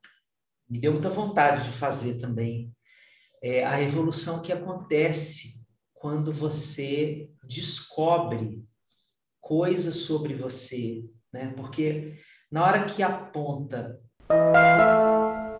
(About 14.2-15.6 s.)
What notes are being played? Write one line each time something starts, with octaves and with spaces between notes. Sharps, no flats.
E3 D#5
F5
A3 E5